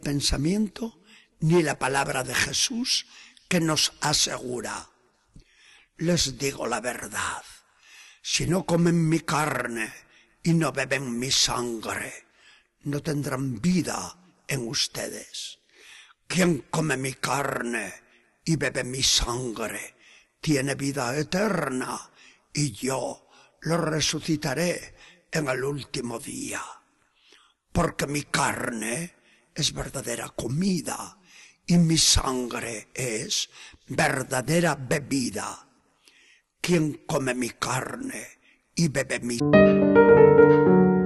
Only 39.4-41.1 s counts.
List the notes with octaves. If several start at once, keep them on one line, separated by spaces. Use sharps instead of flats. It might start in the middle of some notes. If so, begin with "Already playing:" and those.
Already playing: D3
G3 D#5
D4
A#4
D3 A#4
A4
D3 A#4
F#3